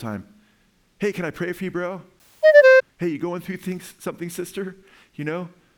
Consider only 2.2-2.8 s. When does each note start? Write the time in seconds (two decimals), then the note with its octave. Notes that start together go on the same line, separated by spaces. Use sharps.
2.43 D#5
2.53 D5
2.63 C5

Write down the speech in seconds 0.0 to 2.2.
time. Hey, can I pray for you, bro?